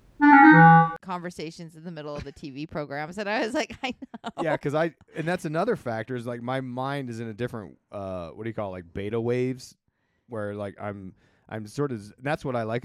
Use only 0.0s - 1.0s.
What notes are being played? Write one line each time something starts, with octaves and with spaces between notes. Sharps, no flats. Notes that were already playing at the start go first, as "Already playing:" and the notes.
D4
C#4
D#4
E3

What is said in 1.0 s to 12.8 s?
conversations in the middle of the TV programs, and I was like, I know. Yeah, because I and that's another factor is like my mind is in a different uh what do you call it, like beta waves, where like I'm I'm sort of that's what I like